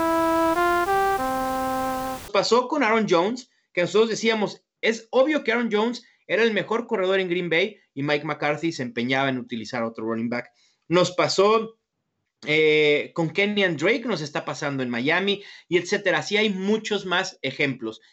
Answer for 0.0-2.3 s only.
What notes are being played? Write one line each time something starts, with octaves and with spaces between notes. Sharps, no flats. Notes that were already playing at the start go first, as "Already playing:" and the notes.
Already playing: E4
F4
G4
C4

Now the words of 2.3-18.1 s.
pasó con Aaron Jones, que nosotros decíamos, es obvio que Aaron Jones era el mejor corredor en Green Bay y Mike McCarthy se empeñaba en utilizar otro running back. Nos pasó eh, con Kenyan Drake, nos está pasando en Miami y etcétera. Así hay muchos más ejemplos.